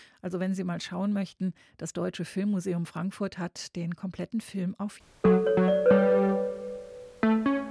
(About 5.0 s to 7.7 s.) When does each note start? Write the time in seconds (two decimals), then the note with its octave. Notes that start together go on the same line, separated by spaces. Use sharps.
5.24 F#3 A4
5.46 C#5
5.57 F#3
5.68 D5
5.86 B4
5.90 G3 C#5
7.23 A3
7.46 C#4